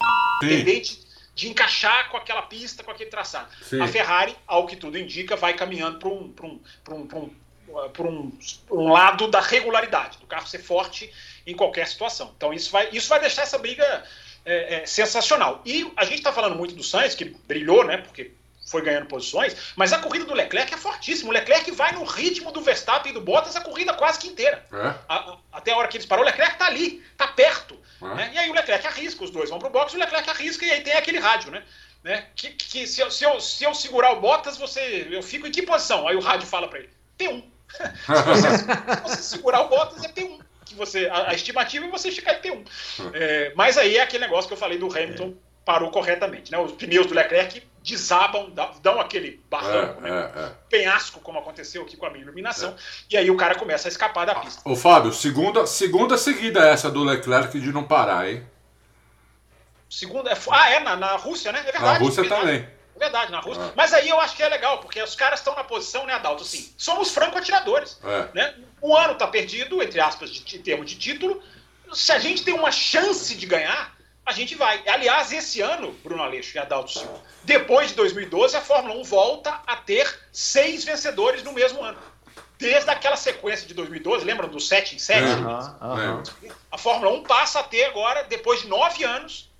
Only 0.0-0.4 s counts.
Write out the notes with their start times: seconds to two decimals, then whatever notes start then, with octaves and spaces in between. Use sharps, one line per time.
0.01 A#5
0.04 F6
0.06 D6
0.09 B5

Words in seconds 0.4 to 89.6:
dependente de encaixar com aquela pista, com aquele traçado. Sim. A Ferrari, ao que tudo indica, vai caminhando para um, pra um, pra um, pra um, pra um, pra um lado da regularidade, do carro ser forte em qualquer situação. Então isso vai, isso vai deixar essa briga é, é, sensacional. E a gente está falando muito do Sainz, que brilhou, né? Porque foi ganhando posições, mas a corrida do Leclerc é fortíssima. O Leclerc vai no ritmo do Verstappen e do Bottas a corrida quase que inteira. É? A- a- até a hora que eles pararam, o Leclerc tá ali, tá perto. É. né? E aí o Leclerc arrisca, os dois vão pro box, o Leclerc arrisca e aí tem aquele rádio, né? né? Que, que se, eu, se, eu, se eu segurar o Bottas, você, eu fico em que posição? Aí o rádio fala para ele, P1. se, você, se você segurar o Bottas, é P1. Você, a, a estimativa é você ficar em P1. É, mas aí é aquele negócio que eu falei do Hamilton parou corretamente. Né? Os pneus do Leclerc desabam, dão aquele barranco, né? É, é, é. penhasco, como aconteceu aqui com a minha iluminação, e aí o cara começa a escapar da pista. Ô Fábio, segunda, segunda seguida essa do Leclerc de não parar, hein? Segunda, é, ah, é na, na Rússia, né? É verdade. Na Rússia é verdade. também. É verdade, na Rússia. Ah. Mas aí eu acho que é legal, porque os caras estão na posição, né, Adalto? Assim, somos franco-atiradores. É. Né? O ano tá perdido, entre aspas, de, de termo de título. Se a gente tem uma chance de ganhar, a gente vai. Aliás, esse ano, Bruno Aleixo e Adalto Silva, depois de 2012, a Fórmula 1 volta a ter seis vencedores no mesmo ano. Desde aquela sequência de 2012, lembram do 7 em 7? É. Aham, aham. A Fórmula 1 passa a ter agora, depois de nove anos,